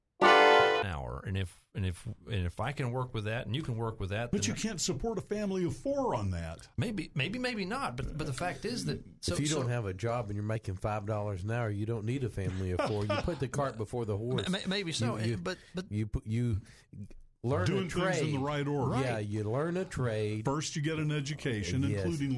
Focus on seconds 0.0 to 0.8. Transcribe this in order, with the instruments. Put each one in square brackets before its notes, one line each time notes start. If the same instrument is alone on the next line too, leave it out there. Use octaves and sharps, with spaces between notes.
[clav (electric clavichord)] D4 D5 [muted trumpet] F4 [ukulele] G4 F#5 A#5 [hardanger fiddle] A4 B4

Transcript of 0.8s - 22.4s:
hour and if and if and if I can work with that and you can work with that, but then you can't support a family of four on that. maybe maybe maybe not. But but the fact is that so, if you so- don't have a job and you're making five dollars an hour, you don't need a family of four. You put the cart before the horse. Maybe so, You, you- but- but- you put- you learn Doing a trade things in the right order. Yeah, you learn a trade. First, you get an education, Yes. including